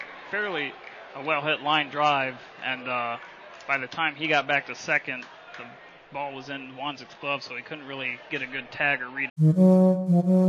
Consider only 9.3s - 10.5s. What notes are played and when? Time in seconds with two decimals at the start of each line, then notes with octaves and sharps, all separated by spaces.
9.38 D#3
9.55 F#3
10.08 F3
10.25 F#3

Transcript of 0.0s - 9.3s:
fairly a well hit line drive, and uh, by the time he got back to second, the ball was in Wanzik's glove, so he couldn't really get a good tag or read